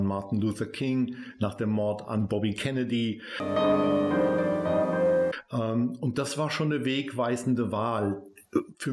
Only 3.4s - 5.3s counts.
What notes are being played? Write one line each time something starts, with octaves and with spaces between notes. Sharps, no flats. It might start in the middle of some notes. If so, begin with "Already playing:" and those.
Already playing: G2 D3 G#3 D5 D#5
G2 D3 G#3 D#5
D5
F2 D#3 G3 C5
D5
F2 D#3 G3 D#5
C5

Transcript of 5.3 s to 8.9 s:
Ähm, und das war schon eine wegweisende Wahl. Für